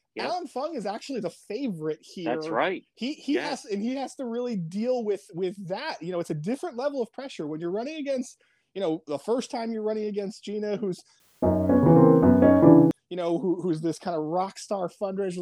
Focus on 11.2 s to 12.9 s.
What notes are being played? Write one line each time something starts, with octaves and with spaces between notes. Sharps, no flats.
F#2 C#4 D#4
B3 C#4
C#3 E3
A#3 C4
F#2 B3
C#4 D#4
C#3 E3 D4 E4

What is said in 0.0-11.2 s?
Yep. Alan Fung is actually the favorite here. That's right. He he Yes. has and he has to really deal with with that. You know, it's a different level of pressure when you're running against. You know, the first time you're running against Gina, who's